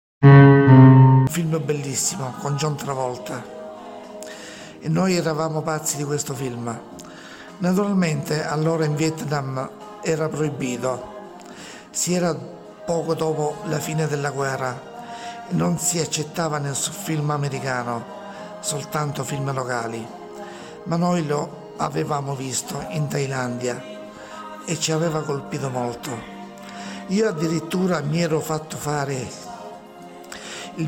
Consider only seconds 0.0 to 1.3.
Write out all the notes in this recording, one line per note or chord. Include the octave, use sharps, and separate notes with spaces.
C#3
C3